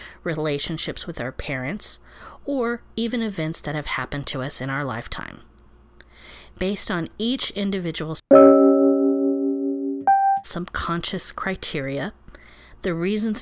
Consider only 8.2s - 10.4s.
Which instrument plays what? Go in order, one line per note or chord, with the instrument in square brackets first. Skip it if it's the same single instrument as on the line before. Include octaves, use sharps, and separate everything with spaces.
[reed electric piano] C#4 G4 [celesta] C#5 D#5 E6
[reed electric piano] G5